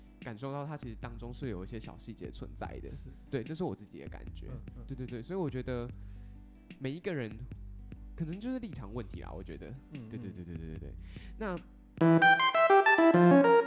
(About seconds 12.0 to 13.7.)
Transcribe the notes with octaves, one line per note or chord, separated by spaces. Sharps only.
E3
G5
C6
E5
G4
A5
E4
F3
C#4
A#4